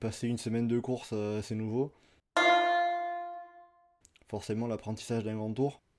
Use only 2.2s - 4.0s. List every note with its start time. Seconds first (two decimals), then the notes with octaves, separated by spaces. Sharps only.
2.37 F4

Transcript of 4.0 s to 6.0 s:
Forcément, l'apprentissage d'un grand tour.